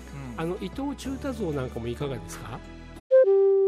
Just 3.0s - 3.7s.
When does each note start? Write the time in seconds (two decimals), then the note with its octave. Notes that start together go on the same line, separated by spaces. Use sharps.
3.11 C5
3.25 G4